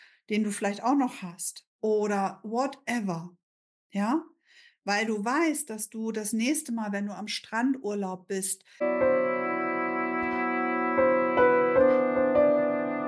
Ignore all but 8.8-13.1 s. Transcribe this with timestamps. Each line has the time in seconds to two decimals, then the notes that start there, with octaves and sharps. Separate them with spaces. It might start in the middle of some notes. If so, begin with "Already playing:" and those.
Already playing: F#3 B3 E4 D5
9.01 C5
10.98 C5
11.37 B4
11.76 E3 B3 D4 C5
12.16 C5
12.35 D5